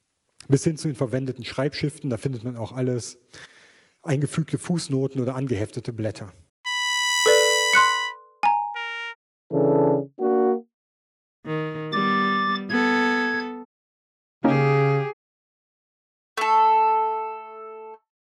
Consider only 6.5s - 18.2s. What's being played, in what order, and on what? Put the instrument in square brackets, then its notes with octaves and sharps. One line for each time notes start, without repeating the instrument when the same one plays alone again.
[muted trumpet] B5
[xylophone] A4 B4 D5
C6 F#6 C#7
G#5 A#5
[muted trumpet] A#4
[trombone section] C#3 E3 D4 A4
A#3 D4 F#4
[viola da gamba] D#3
[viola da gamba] G3 B3 [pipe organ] D6 A6
[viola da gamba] B3 A4 [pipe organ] G#6
[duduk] C#3 [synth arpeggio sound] A#3 C#4 D#4 [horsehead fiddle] G4 G#4
[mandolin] A3 A4